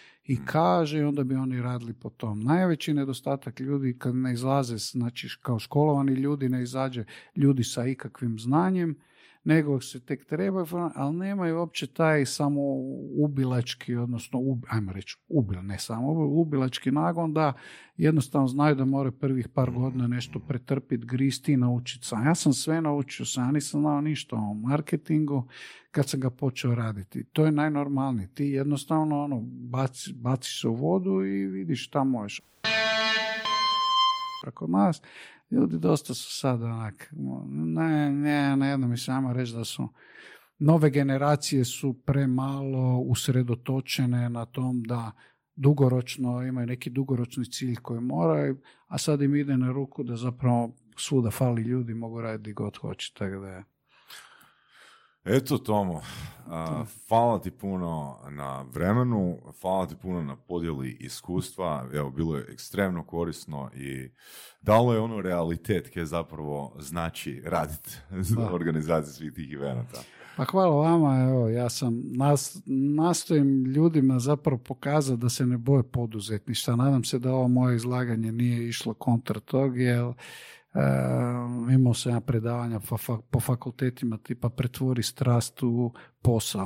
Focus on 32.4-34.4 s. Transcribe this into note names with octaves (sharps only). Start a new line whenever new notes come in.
A3
C6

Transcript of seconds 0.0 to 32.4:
i kaže i onda bi oni radili po tom. Najveći nedostatak ljudi kad ne izlaze, znači kao školovani ljudi ne izađe ljudi sa ikakvim znanjem, nego se tek trebaju, ali nemaju uopće taj samo ubilački, odnosno, ajmo reći, ubil, ne samo ubilački nagon da jednostavno znaju da moraju prvih par godina nešto pretrpiti, gristi i naučiti sam. Ja sam sve naučio sam, ja nisam znao ništa o marketingu kad sam ga počeo raditi. To je najnormalnije. Ti jednostavno ono, baci, baciš se u vodu i vidiš šta možeš.